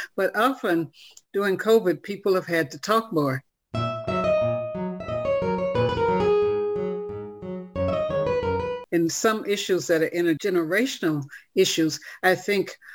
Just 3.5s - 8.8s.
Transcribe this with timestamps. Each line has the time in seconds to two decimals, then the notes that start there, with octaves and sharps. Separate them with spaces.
3.74 A#2 E5
4.07 F#3 E5
4.24 D#5
4.41 A#2
4.75 F#3
5.00 E5
5.08 A#2 D#5
5.25 C#5
5.42 F#3 A#4
5.58 C#5
5.75 A#2 B4
5.89 B4
5.97 A#4
6.08 F#3
6.20 G#4
6.42 G#2
6.76 F#3
7.09 G#2
7.42 F#3
7.76 F#2 C#5
7.88 E5
7.93 D#5
8.09 D#3 G#3 C#5
8.27 B4
8.43 F#2 A#4
8.60 B4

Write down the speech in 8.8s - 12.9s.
And some issues that are intergenerational issues, I think